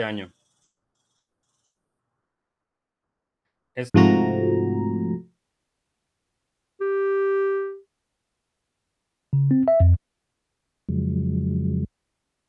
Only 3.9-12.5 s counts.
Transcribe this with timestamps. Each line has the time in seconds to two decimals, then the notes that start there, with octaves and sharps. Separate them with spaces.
3.94 G#2 C3 F3 A3 F#4 A#5
6.81 G4
9.33 C#3
9.51 C4
9.68 E5
9.80 F2
10.89 F2 C#3 F3 F#3 G#3